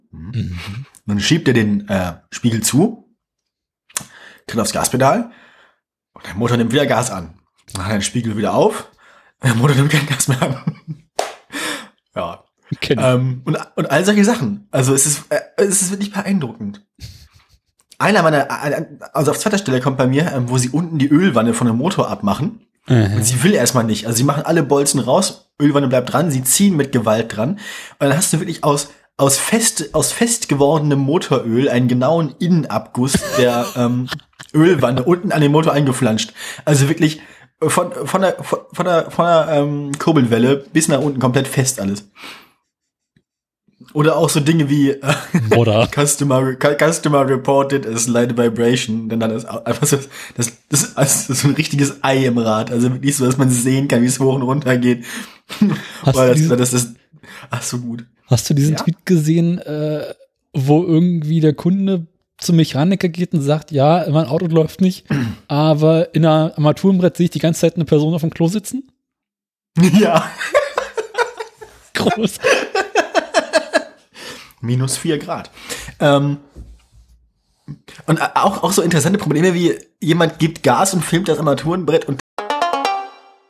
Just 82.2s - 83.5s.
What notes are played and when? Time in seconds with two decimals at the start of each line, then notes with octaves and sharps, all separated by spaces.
82.38 G#3
82.50 D4
82.62 F4
82.73 C#4
82.85 G4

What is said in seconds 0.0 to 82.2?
Mhm. Dann schiebt er den äh, Spiegel zu, tritt aufs Gaspedal und der Motor nimmt wieder Gas an. Dann hat er den Spiegel wieder auf, der Motor nimmt kein Gas mehr an. ja. Kenn ich. Ähm, und, und all solche Sachen. Also es ist, äh, es ist wirklich beeindruckend. Einer meiner, äh, also auf zweiter Stelle kommt bei mir, ähm, wo sie unten die Ölwanne von dem Motor abmachen. Äh, Und sie will erstmal nicht. Also sie machen alle Bolzen raus, Ölwanne bleibt dran, sie ziehen mit Gewalt dran. Und dann hast du wirklich aus, aus fest, aus fest gewordenem Motoröl einen genauen Innenabguss der ähm, Ölwanne unten an den Motor eingeflanscht. Also wirklich von, von der, von, von der, von der ähm, Kurbelwelle bis nach unten komplett fest alles. Oder auch so Dinge wie äh, Oder? Customer, cu- Customer reported a slight vibration. Denn dann ist einfach so, das, das, ist- das ist so ein richtiges Ei im Rad. Also wirklich so, dass man sehen kann, wie es hoch und runter geht. Hast Weil du das, diesen- das, das, ach so gut. Hast du diesen Ja. Tweet gesehen, äh, wo irgendwie der Kunde zum Mechaniker geht und sagt, ja, mein Auto läuft nicht, aber in einer Armaturenbrett sehe ich die ganze Zeit eine Person auf dem Klo sitzen? Ja. Groß. Minus vier Grad. Ähm, und auch, auch so interessante Probleme wie jemand gibt Gas und filmt das Armaturenbrett und